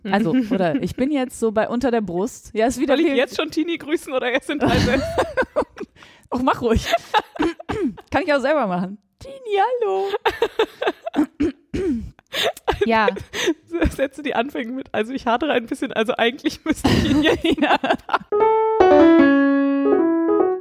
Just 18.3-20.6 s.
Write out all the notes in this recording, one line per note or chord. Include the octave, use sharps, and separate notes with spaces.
G#4
A4
F#4
D4
E4
C#4
G#4
F#4
E4
G#4
F#4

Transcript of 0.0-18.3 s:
Also, oder ich bin jetzt so bei unter der Brust. Ja, ist wieder Soll ich jetzt schon Tini grüßen oder erst in drei Sätzen? Och, mach ruhig. Kann ich auch selber machen. Tini, hallo. ja, Sätze, die anfangen mit, also ich hadere ein bisschen, also eigentlich müsste ich ihn ja.